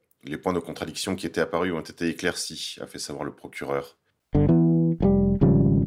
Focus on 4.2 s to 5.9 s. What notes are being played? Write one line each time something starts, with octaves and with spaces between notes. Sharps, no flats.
G1 D3
E3 B3
F1 A2 G3
G#1 C#3 F3 G3